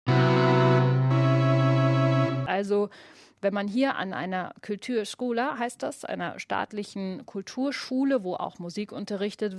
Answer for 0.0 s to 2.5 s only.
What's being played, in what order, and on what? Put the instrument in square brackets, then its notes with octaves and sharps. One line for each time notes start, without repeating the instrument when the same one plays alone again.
[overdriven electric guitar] C3 [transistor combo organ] F#3 B3 E4
[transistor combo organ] C#4 E4